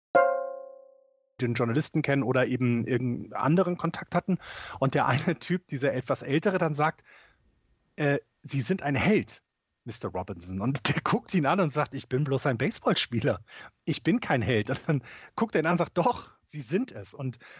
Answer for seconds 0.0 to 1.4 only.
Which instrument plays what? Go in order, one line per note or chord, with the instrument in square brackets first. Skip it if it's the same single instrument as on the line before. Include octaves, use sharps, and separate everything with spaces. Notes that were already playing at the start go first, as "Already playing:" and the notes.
[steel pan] C5 C#5 F5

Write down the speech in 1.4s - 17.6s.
den Journalisten kennen oder eben irgendeinen anderen Kontakt hatten. Und der eine Typ, dieser etwas ältere, dann sagt, äh, Sie sind ein Held, Mr. Robinson. Und der guckt ihn an und sagt, ich bin bloß ein Baseballspieler. Ich bin kein Held. Und dann guckt er ihn an und sagt, doch, Sie sind es. Und